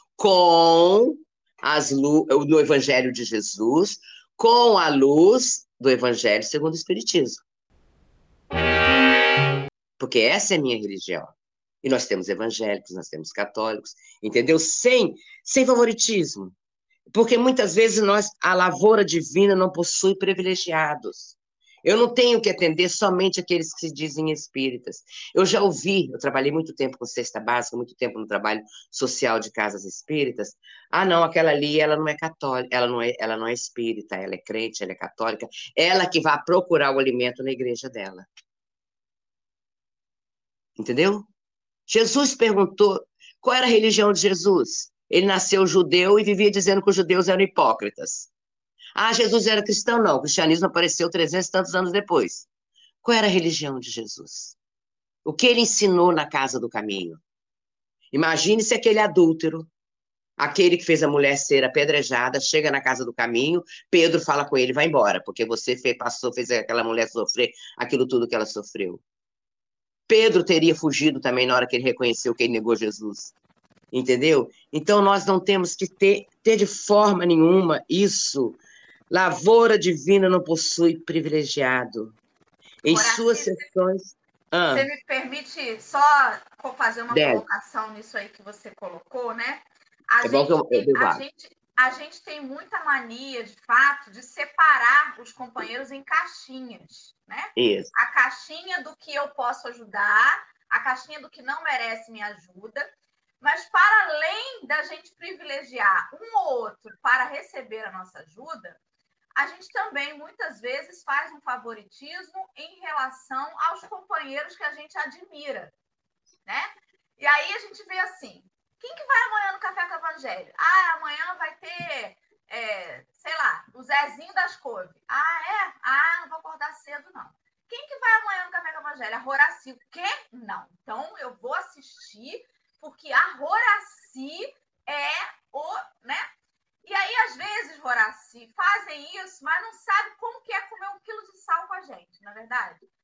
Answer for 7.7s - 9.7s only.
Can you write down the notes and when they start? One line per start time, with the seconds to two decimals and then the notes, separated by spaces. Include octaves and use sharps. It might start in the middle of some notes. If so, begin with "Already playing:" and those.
8.53 E2 D#3 C#4 G4
8.87 C4
9.37 C#3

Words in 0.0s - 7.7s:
com as no Evangelho de Jesus, com a luz do Evangelho segundo o Espiritismo.